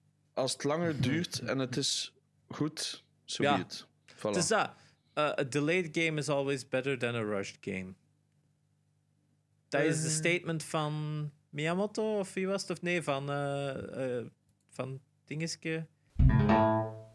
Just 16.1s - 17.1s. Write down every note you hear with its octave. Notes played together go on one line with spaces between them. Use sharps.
C3
A2
G#2
A2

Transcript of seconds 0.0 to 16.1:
Als het langer duurt en het is goed, zo Ja. be it. Voilà. Het is dat. Uh, a delayed game is always better than a rushed game. Dat is de Eh. statement van Miyamoto, of wie was het? Of nee, van, eh eh, van Dingeske.